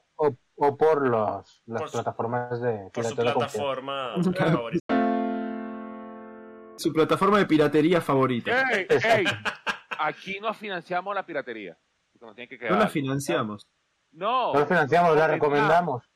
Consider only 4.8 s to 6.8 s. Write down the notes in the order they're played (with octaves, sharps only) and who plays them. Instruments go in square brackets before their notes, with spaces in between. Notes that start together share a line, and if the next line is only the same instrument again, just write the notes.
[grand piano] A3 C4 F4